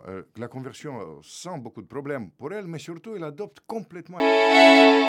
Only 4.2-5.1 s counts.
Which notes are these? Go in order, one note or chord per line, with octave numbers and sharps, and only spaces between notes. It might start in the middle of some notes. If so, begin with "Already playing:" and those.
Already playing: C#4 E4 A4
E5 F#5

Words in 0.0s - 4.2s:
Euh, la conversion euh, sans beaucoup de problèmes pour elle, mais surtout elle adopte complètement